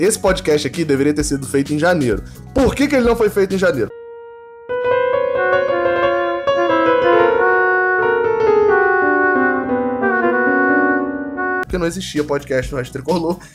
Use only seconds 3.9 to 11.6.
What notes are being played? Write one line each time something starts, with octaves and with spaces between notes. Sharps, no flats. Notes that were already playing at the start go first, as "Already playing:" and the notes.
Already playing: A#4
B4
B4
C5
C#5
F#4 C5
C#5
F4 C#5
C5
C5
C#5
C#5
F4
E4 C5
B4
F4 B4
A4
A#4
F#4
A4
A#4
A4
A4
G#4
F#4 G4
D4
C4
C4
B3
A#3 G4
F#4
B3 F4
F#4
C#4
D4
F#4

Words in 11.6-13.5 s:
Porque não existia podcast no Tricolor